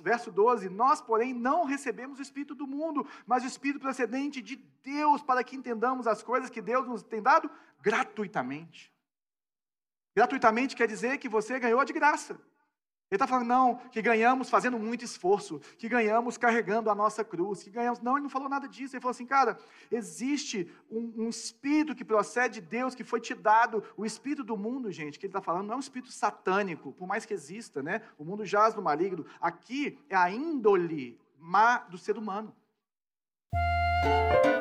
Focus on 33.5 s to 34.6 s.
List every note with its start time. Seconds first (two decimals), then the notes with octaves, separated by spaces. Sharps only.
33.53 E2 F5
34.03 C#4 F#4 A4
34.31 C5 D5
34.43 A3 B3 D4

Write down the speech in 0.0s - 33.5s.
Verso 12: Nós, porém, não recebemos o Espírito do mundo, mas o Espírito procedente de Deus, para que entendamos as coisas que Deus nos tem dado gratuitamente. Gratuitamente quer dizer que você ganhou de graça. Ele está falando, não, que ganhamos fazendo muito esforço, que ganhamos carregando a nossa cruz, que ganhamos. Não, ele não falou nada disso. Ele falou assim, cara, existe um, um espírito que procede de Deus, que foi te dado. O espírito do mundo, gente, que ele está falando, não é um espírito satânico, por mais que exista, né? O mundo jaz no maligno. Aqui é a índole má do ser humano.